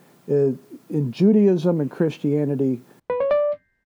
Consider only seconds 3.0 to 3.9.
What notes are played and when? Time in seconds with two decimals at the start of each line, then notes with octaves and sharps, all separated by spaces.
3.10 B4
3.20 C#5
3.31 D5